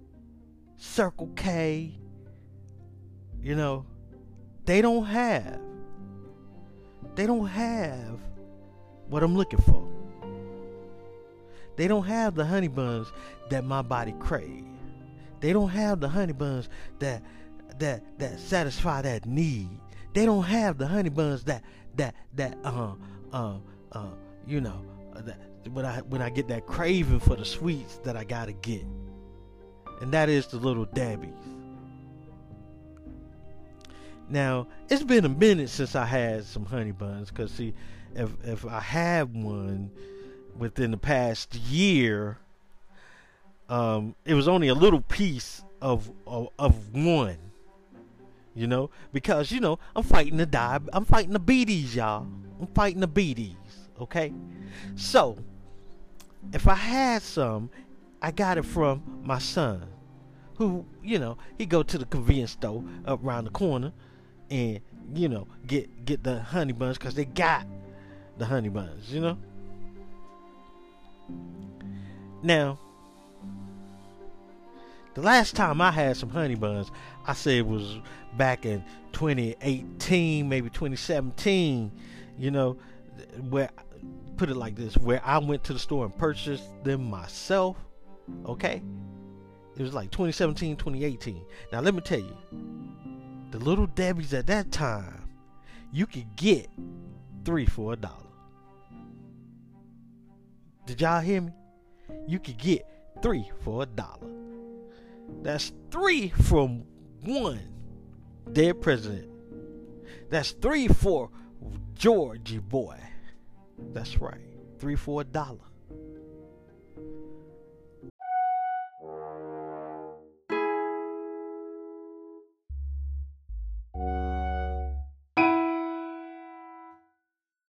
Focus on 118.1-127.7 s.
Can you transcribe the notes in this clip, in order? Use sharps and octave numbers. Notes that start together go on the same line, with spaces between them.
F#5
D#2
E4 G#4
C#2
G#1
C#2 F#2 F#5
E4 F#5 D7 D#7